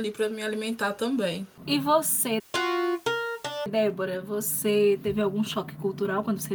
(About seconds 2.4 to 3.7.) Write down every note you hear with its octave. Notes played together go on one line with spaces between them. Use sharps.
F4 F#4
A#4
D4